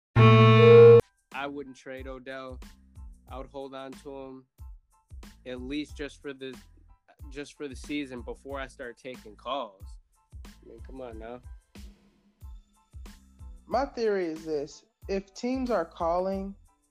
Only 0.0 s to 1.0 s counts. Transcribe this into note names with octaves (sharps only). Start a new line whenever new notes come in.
A#2 A3
A#4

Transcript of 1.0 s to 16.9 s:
I wouldn't trade Odell. I would hold on to him at least just for the just for the season before I start taking calls. I mean, come on now. My theory is this: if teams are calling,